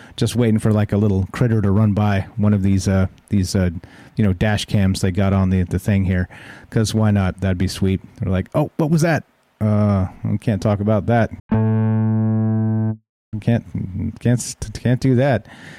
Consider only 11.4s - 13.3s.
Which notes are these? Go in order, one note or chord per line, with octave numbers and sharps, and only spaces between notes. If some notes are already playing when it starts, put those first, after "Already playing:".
A2 A3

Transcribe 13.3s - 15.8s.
Can't can't can't do that.